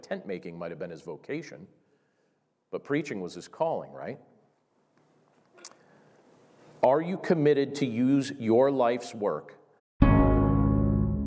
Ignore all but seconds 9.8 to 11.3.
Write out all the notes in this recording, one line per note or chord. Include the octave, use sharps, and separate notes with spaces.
G#1 C#2 C#4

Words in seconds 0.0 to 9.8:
tent making might have been his vocation, but preaching was his calling, right? Are you committed to use your life's work